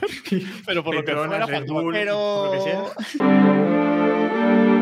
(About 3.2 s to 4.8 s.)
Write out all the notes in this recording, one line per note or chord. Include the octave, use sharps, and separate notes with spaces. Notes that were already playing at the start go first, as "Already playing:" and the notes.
Already playing: D3 G3 C4
F3 A3 D4 A4
G3 A#3 D4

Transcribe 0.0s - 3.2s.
Pero por lo que Petronas, fuera, Red Bull, Pero- por lo que sea.